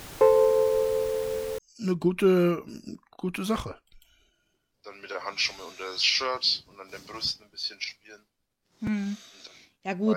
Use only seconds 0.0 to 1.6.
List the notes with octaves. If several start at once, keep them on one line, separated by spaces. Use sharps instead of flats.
A4 C5